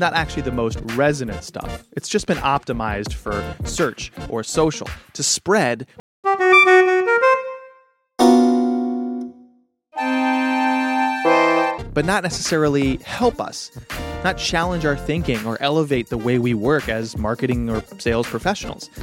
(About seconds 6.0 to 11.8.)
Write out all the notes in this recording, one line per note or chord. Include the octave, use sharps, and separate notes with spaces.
G4
F#4
D6
F#4
F#4
A#4
C5
B3 C#4 D4 F4 F#4 A#4
C4 D#4 G5 A5
E3 C5 D#5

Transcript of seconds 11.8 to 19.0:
but not necessarily help us, not challenge our thinking or elevate the way we work as marketing or sales professionals.